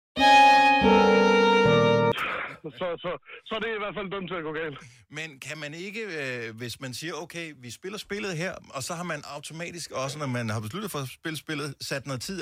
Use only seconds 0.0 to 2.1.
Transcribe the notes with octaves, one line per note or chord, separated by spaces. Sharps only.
C4 C#4 D#5 G#5
G3 B3 A4 A#4
A#2 D#3 D5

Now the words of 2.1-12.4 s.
så, så, så det er i hvert fald dømt til at gå galt. Men kan man ikke, øh, hvis man siger, okay, vi spiller spillet her, og så har man automatisk også, når man har besluttet for at spille spillet, sat noget tid